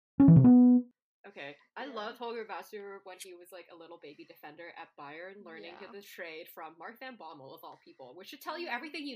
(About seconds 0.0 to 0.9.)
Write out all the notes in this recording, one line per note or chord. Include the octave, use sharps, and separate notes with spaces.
C#4
E3
C3
B3